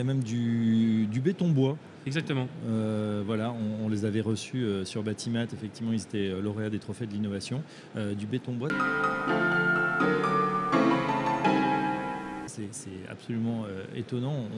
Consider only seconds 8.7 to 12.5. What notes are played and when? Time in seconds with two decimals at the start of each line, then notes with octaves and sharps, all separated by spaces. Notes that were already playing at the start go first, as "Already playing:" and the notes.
Already playing: D3 G3 C4 F6
8.80 D#6
9.04 D#6
9.27 D3 F3 A3 F6
9.52 F6
9.76 E6
10.00 D3 F#3 A#3 D#6
10.24 D6
10.72 C#3 E3 A3 C4 C#6
10.91 B5
11.09 A5
11.26 A5
11.44 D#3 G3 C4 G#5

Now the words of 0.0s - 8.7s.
même du, béton bois. Exactement. voilà, on, les avait reçus sur Batimat. Effectivement, ils étaient lauréats des trophées de l'innovation. du béton bois,